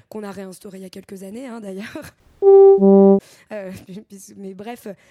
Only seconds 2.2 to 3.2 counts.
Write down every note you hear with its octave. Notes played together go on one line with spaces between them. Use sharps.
G4
G3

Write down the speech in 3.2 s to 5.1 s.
Euh, mais bref,